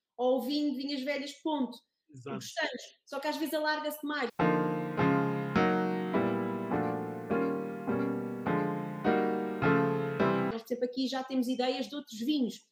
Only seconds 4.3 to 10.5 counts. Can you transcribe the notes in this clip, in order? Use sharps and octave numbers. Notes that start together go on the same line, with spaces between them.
D3 F3 A#3 D#4
C#3 F3 G#3
F#3 A#3 D#4 F#4
A#2 G3 B3 E4
A#2 F3 A3 D4 F#4
D#3 G3 A#3 C#4 F4
B2 G3 A#3 C#4
D3 F3 G#3
G3 A#3 D#4 F#4
C#3 F3 A3
C3 E3 G3 C4 E4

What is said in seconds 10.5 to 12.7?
Nós, por exemplo, aqui já temos ideias de outros vinhos.